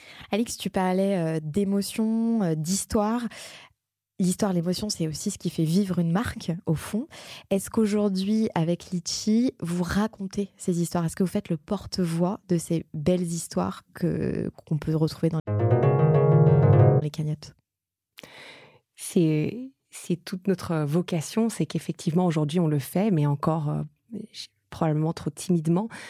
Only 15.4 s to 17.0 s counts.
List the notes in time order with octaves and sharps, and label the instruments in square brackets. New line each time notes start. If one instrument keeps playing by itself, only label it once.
[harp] G#2
A#2
B2
C#3
D#3
C#3
A#2
F#2
G#2
A#2
B2